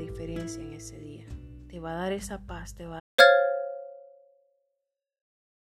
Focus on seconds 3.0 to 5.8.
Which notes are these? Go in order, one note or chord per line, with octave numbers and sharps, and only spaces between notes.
C5 C#5 F5 F6 G#6 A6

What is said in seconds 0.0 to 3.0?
diferencia en ese día. Te va a dar esa paz, te va